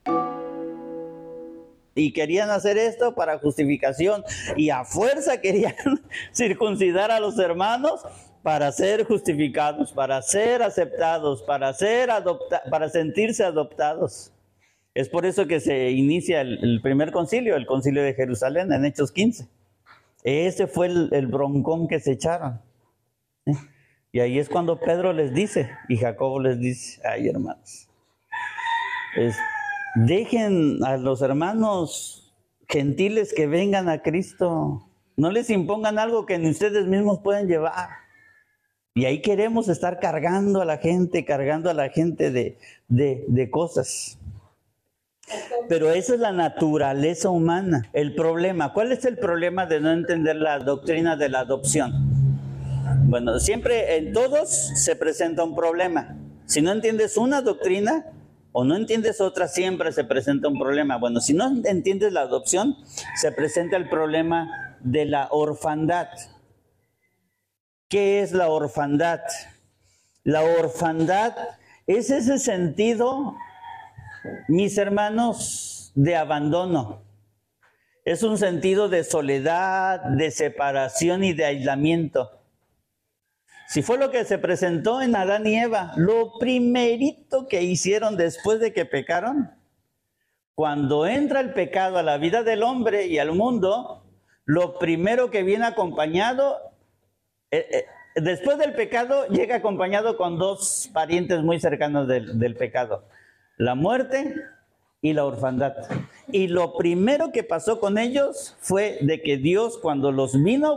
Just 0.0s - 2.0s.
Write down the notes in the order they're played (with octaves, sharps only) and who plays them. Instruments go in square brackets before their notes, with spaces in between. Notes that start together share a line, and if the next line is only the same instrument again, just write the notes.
[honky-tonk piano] E3 B3 C#4 [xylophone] F#5 D6